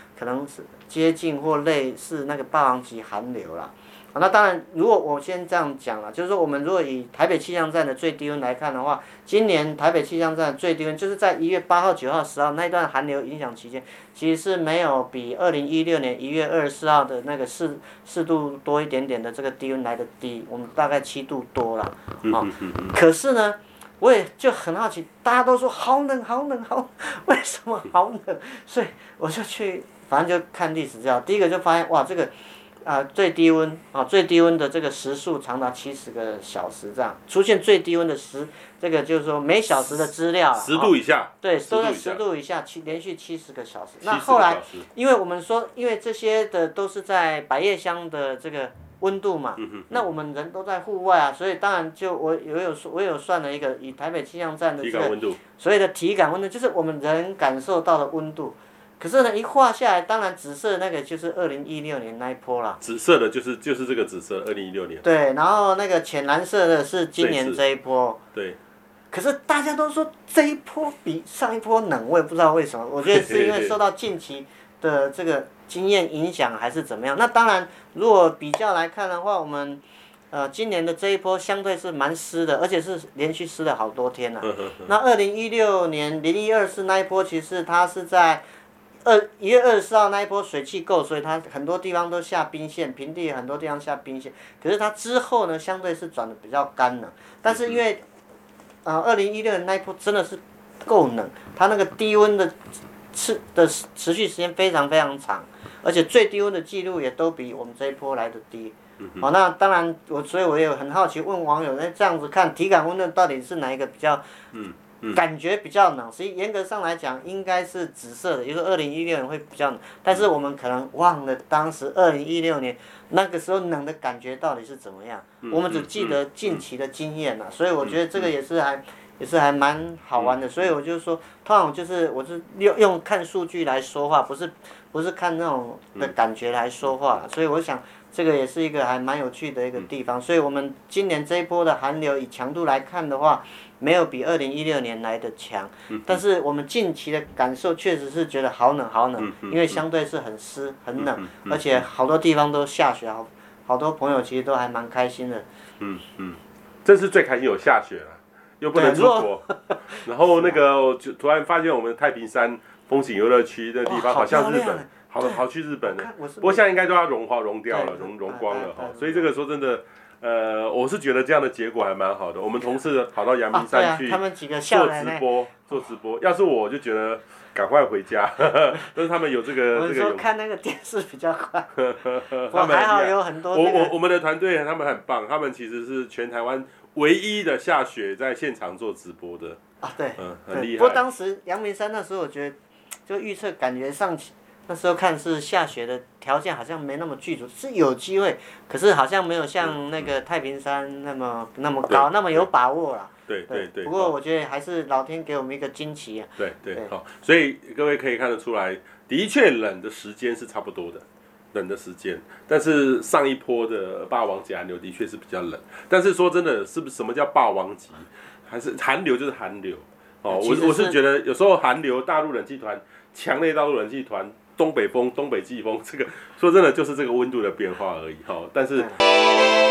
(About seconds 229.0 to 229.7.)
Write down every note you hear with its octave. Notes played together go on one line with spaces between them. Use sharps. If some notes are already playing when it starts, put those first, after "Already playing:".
Already playing: A3 E4 G4 B4 D5
C5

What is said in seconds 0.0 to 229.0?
可能是接近或类似那个霸王级寒流啦。那当然，如果我先这样讲了，就是说，我们如果以台北气象站的最低温来看的话，今年台北气象站最低温就是在一月八号、九号、十号那一段寒流影响期间，其实是没有比二零一六年一月二十四号的那个四四度多一点点的这个低温来的低，我们大概七度多了，啊，可是呢，我也就很好奇，大家都说好冷、好冷、好，为什么好冷？所以我就去，反正就看历史资料，第一个就发现，哇，这个。啊，最低温啊，最低温的这个时速长达七十个小时，这样出现最低温的时，这个就是说每小时的资料十度以下，对，都在十度以下，七连续七十个小时。那后来，因为我们说，因为这些的都是在百叶箱的这个温度嘛，那我们人都在户外啊，所以当然就我有有我有算了一个以台北气象站的这个所谓的体感温度，就是我们人感受到的温度。可是呢，一画下来，当然紫色那个就是二零一六年那一波啦。紫色的就是就是这个紫色，二零一六年。对，然后那个浅蓝色的是今年这一波。对。可是大家都说这一波比上一波冷，我也不知道为什么。我觉得是因为受到近期的这个经验影响，还是怎么样？那当然，如果比较来看的话，我们呃今年的这一波相对是蛮湿的，而且是连续湿了好多天了。那二零一六年零一二四那一波，其实它是在。二一月二十四号那一波水汽够，所以它很多地方都下冰线，平地很多地方下冰线。可是它之后呢，相对是转的比较干冷。但是因为，啊，二零一六年那一波真的是够冷，它那个低温的持的持续时间非常非常长，而且最低温的记录也都比我们这一波来的低。好，那当然我所以我也很好奇问网友，那这样子看体感温度到底是哪一个比较？感觉比较冷，所以严格上来讲应该是紫色的，也就是二零一六年会比较冷，但是我们可能忘了当时二零一六年那个时候冷的感觉到底是怎么样，我们只记得近期的经验了，所以我觉得这个也是还也是还蛮好玩的，所以我就说，通常就是我是用用看数据来说话，不是不是看那种的感觉来说话，所以我想这个也是一个还蛮有趣的一个地方，所以我们今年这一波的寒流以强度来看的话。没有比二零一六年来的强，但是我们近期的感受确实是觉得好冷好冷，因为相对是很湿很冷，而且好多地方都下雪，好好多朋友其实都还蛮开心的。嗯嗯，这是最开心有下雪了，又不能出国，然后那个就突然发现我们太平山风景游乐区的地方好像日本，好好去日本了，不过现在应该都要融化融掉了，融融光了哈，所以这个说真的。呃，我是觉得这样的结果还蛮好的。我们同事跑到阳明山去做直播，做直播。要是我就觉得赶快回家，但是他们有这个这个。我说看那个电视比较快。他们还好有很多。我我我们的团队他们很棒，他们其实是全台湾唯一的下雪在现场做直播的。啊，对，嗯，很厉害。不过当时阳明山那时候，我觉得就预测感觉上去。那时候看是下雪的条件好像没那么具足，是有机会，可是好像没有像那个太平山那么那么高，那么有把握啦。对对对。不过我觉得还是老天给我们一个惊奇啊。对对好，所以各位可以看得出来，的确冷的时间是差不多的，冷的时间。但是上一波的霸王级寒流的确是比较冷，但是说真的，是不是什么叫霸王级？还是寒流就是寒流？哦，我我是觉得有时候寒流，大陆冷气团，强烈大陆冷气团。东北风、东北季风，这个说真的就是这个温度的变化而已哈。但是